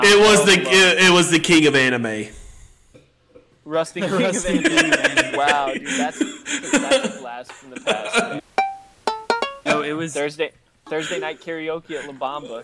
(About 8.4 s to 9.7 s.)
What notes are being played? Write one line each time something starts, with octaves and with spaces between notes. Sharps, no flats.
G5
A4
A#4
C#5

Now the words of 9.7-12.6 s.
no, it was Thursday Thursday night karaoke at La Bamba.